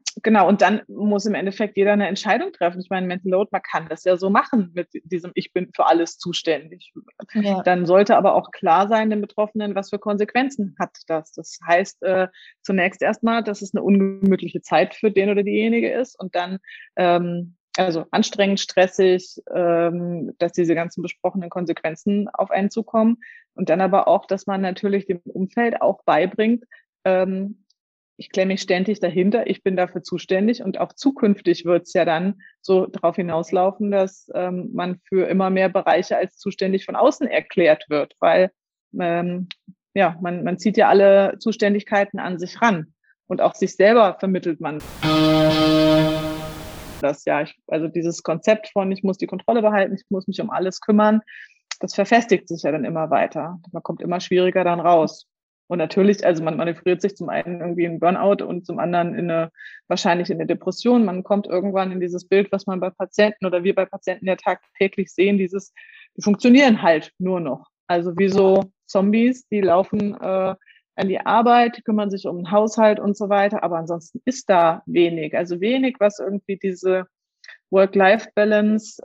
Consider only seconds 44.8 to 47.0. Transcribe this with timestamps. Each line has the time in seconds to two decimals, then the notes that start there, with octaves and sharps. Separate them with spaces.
45.04 D#3
45.50 D#3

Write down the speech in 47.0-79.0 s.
das ja. Ich, also dieses Konzept von, ich muss die Kontrolle behalten, ich muss mich um alles kümmern, das verfestigt sich ja dann immer weiter. Man kommt immer schwieriger dann raus. Und natürlich, also man manövriert sich zum einen irgendwie in Burnout und zum anderen in eine, wahrscheinlich in eine Depression. Man kommt irgendwann in dieses Bild, was man bei Patienten oder wir bei Patienten ja tagtäglich sehen, dieses, die funktionieren halt nur noch. Also wie so Zombies, die laufen äh, an die Arbeit, kümmern sich um den Haushalt und so weiter, aber ansonsten ist da wenig. Also wenig, was irgendwie diese Work-Life-Balance